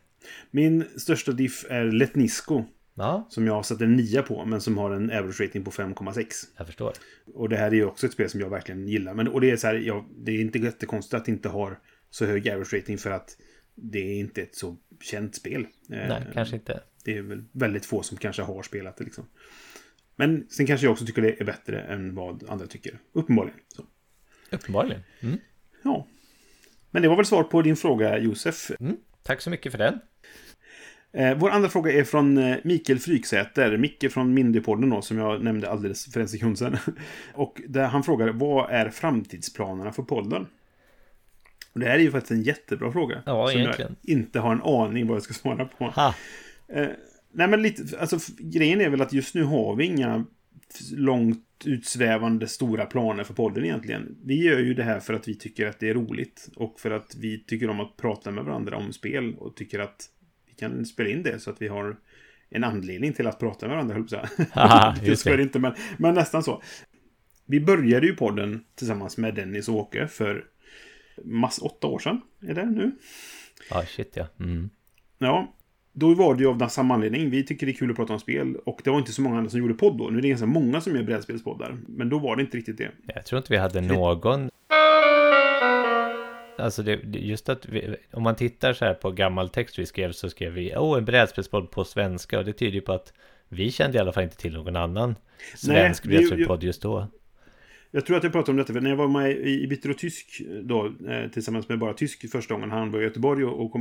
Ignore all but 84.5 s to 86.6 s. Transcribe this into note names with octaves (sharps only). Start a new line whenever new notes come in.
D#4
D4
C#4
B3
A#3